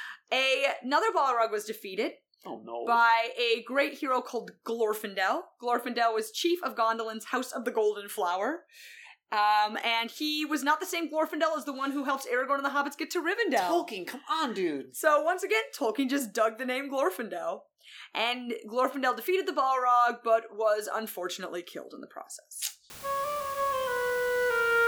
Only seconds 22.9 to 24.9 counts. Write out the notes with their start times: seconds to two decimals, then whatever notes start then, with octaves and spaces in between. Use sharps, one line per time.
23.04 C#5
23.25 D5
23.41 C#5
23.56 C#5
23.72 C5
23.88 B4
24.50 A#4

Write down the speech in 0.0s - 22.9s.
A, another Balrog was defeated Oh no. by a great hero called Glorfindel. Glorfindel was chief of Gondolin's House of the Golden Flower. Um, and he was not the same Glorfindel as the one who helps Aragorn and the hobbits get to Rivendell. Tolkien, come on, dude. So once again, Tolkien just dug the name Glorfindel. And Glorfindel defeated the Balrog, but was unfortunately killed in the process.